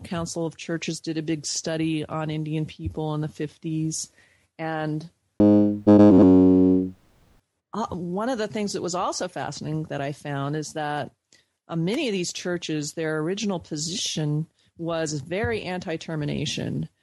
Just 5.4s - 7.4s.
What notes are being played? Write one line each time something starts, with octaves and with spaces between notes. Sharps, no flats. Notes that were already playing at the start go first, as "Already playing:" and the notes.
Already playing: G#2
G#2
G#2
F#2
G#2
F#2